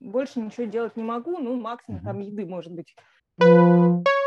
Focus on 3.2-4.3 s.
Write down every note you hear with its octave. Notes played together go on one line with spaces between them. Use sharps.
F3 B4
C#5